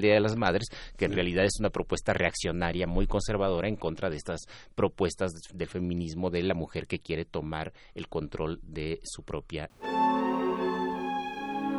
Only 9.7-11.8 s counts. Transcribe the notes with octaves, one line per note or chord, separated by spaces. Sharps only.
F#3 A3 C4 A5
A#5
A5
G#5
D#3 G#3 C#4